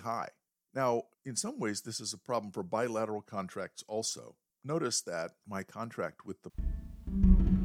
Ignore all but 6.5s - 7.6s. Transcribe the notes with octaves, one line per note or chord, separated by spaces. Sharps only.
A3
G3
F#3
E3
F#3